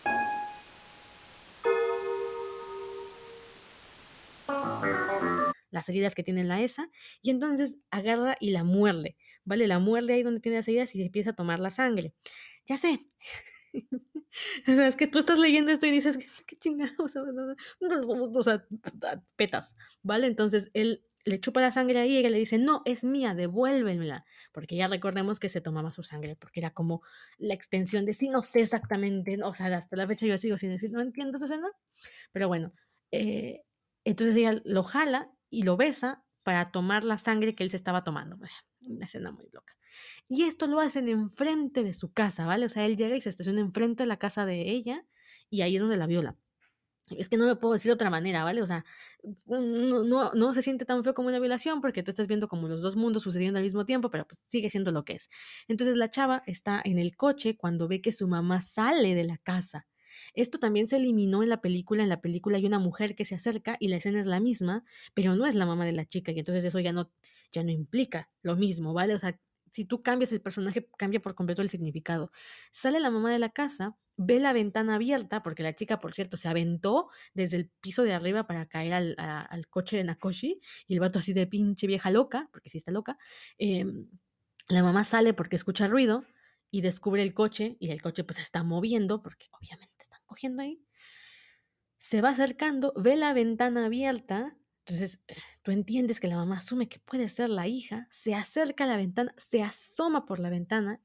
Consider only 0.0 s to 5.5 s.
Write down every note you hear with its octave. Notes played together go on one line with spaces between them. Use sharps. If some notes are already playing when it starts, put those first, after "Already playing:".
G#5
G4 A#4 A#5 D#6
C#4
A1
G2
F#4
G3
F2
D5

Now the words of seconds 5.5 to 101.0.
las heridas que tiene en la esa. Y entonces agarra y la muerde, ¿vale? La muerde ahí donde tiene las heridas y empieza a tomar la sangre. Ya sé. o sea, es que tú estás leyendo esto y dices, qué chingados, o sea, petas, ¿vale? Entonces él le chupa la sangre y ella le dice, no, es mía, devuélvemela. Porque ya recordemos que se tomaba su sangre, porque era como la extensión de sí, no sé exactamente, o sea, hasta la fecha yo sigo sin decir, no entiendo esa escena. Pero bueno, eh, entonces ella lo jala y lo besa para tomar la sangre que él se estaba tomando. Una escena muy loca. Y esto lo hacen enfrente de su casa, ¿vale? O sea, él llega y se estaciona enfrente de la casa de ella y ahí es donde la viola. Es que no lo puedo decir de otra manera, ¿vale? O sea, no, no, no, se siente tan feo como una violación porque tú estás viendo como los dos mundos sucediendo al mismo tiempo, pero pues sigue siendo lo que es. Entonces la chava está en el coche cuando ve que su mamá sale de la casa. Esto también se eliminó en la película. En la película hay una mujer que se acerca y la escena es la misma, pero no es la mamá de la chica y entonces eso ya no, ya no implica lo mismo, ¿vale? O sea, si tú cambias el personaje, cambia por completo el significado. Sale la mamá de la casa, ve la ventana abierta, porque la chica, por cierto, se aventó desde el piso de arriba para caer al, coche de Nakoshi, y el vato así de pinche vieja loca, porque sí está loca. Em, la mamá sale porque escucha ruido y descubre el coche, y el coche pues se está moviendo, porque obviamente están cogiendo ahí. Se va acercando, ve la ventana abierta, entonces, eh, tú entiendes que la mamá asume que puede ser la hija, se acerca a la ventana, se asoma por la ventana